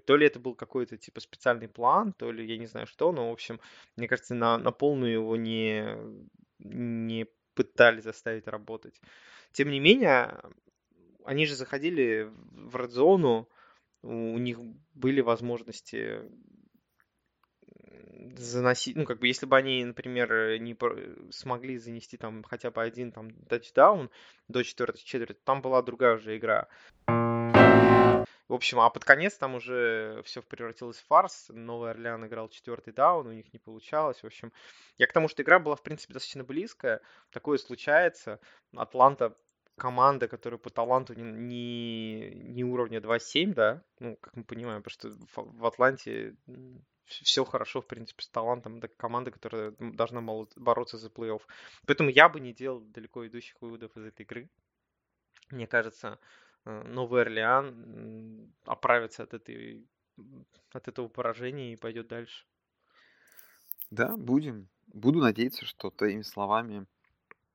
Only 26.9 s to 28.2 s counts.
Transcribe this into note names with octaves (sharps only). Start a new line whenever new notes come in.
A#2
A1 A#2 C4 F#4 C5 E5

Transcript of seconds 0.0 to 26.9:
То ли это был какой-то типа специальный план, то ли я не знаю что, но в общем, мне кажется, на, на полную его не, не пытались заставить работать. Тем не менее, они же заходили в редзону, у них были возможности заносить, ну, как бы, если бы они, например, не смогли занести там хотя бы один там тачдаун до четвертой четверти, там была другая уже игра.